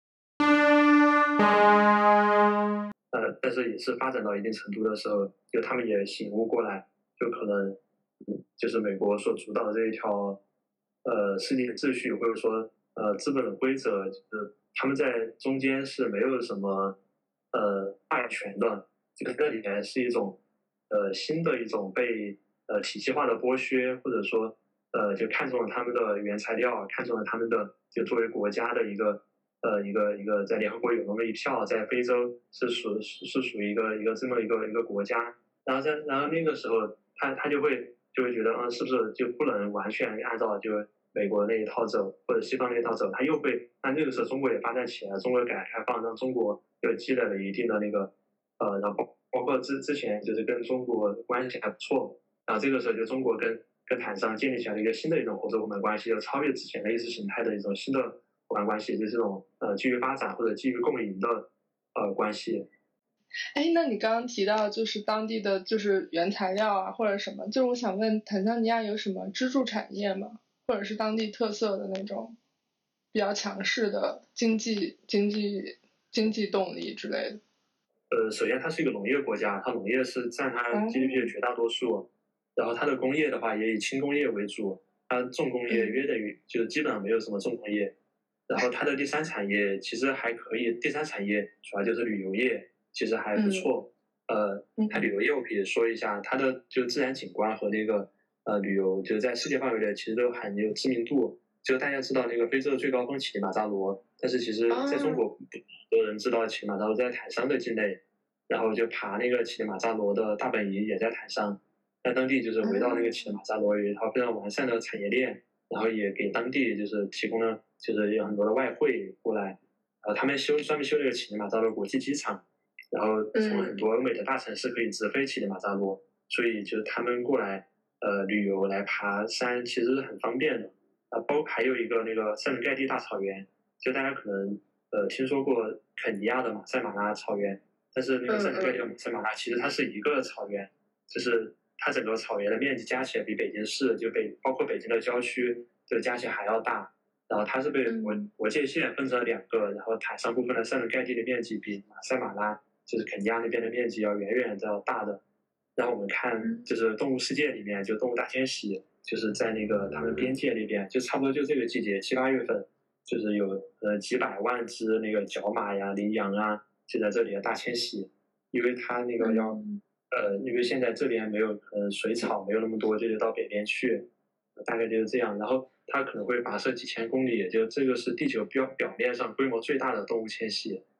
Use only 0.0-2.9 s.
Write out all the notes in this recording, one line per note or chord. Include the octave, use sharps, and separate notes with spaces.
D4
G#3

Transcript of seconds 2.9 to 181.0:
呃，但是也是发展到一定程度的时候，就他们也醒悟过来，就可能，就是美国所主导的这一条，呃，世界秩序或者说呃资本的规则，就是他们在中间是没有什么呃话语权的，这个这里面是一种呃新的一种被呃体系化的剥削，或者说。呃，就看中了他们的原材料，看中了他们的就作为国家的一个呃一个一个在联合国有那么一票，在非洲是属是属于一个一个这么一个一个国家，然后在然后那个时候他他就会就会觉得嗯是不是就不能完全按照就美国那一套走或者西方那一套走，他又会那那个时候中国也发展起来，中国改革开放让中国又积累了一定的那个呃然后包括之之前就是跟中国关系还不错，然后这个时候就中国跟。跟坦桑建立起来一个新的一种合作伙伴关系，要超越之前的意识形态的一种新的伙伴关系，就这种呃基于发展或者基于共赢的呃关系。哎，那你刚刚提到就是当地的就是原材料啊或者什么，就是我想问坦桑尼亚有什么支柱产业吗？或者是当地特色的那种比较强势的经济经济经济动力之类的？呃，首先它是一个农业国家，它农业是占它 GDP 的绝大多数。然后它的工业的话也以轻工业为主，它重工业约等于就是基本上没有什么重工业。然后它的第三产业其实还可以，第三产业主要就是旅游业，其实还不错。呃，它旅游业我可以说一下，它的就自然景观和那个呃旅游，就是在世界范围内其实都很有知名度。就大家知道那个非洲的最高峰乞力马扎罗，但是其实在中国不多人知道乞力马扎罗在坦桑的境内，然后就爬那个乞力马扎罗的大本营也在坦桑。在当地就是围绕那个乞力马扎罗有一套非常完善的产业链，然后也给当地就是提供了就是有很多的外汇过来，呃，他们修专门修了个乞力马扎罗国际机场，然后从很多欧美的大城市可以直飞乞力马扎罗，所以就是他们过来呃旅游来爬山其实是很方便的，啊，包还有一个那个塞伦盖蒂大草原，就大家可能呃听说过肯尼亚的马赛马拉草原，但是那个塞伦盖蒂的马赛马拉其实它是一个草原，就是。它整个草原的面积加起来比北京市就北包括北京的郊区就加起来还要大，然后它是被国国界线分成了两个，然后坦桑部分的塞伦盖蒂的面积比马赛马拉就是肯尼亚那边的面积要远远的要大的。然后我们看就是动物世界里面就动物大迁徙，就是在那个他们边界那边就差不多就这个季节七八月份，就是有呃几百万只那个角马呀、羚羊啊就在这里的大迁徙，因为它那个要。呃，因为现在这边没有，呃，水草没有那么多，就得到北边去，大概就是这样。然后它可能会跋涉几千公里，就这个是地球表表面上规模最大的动物迁徙，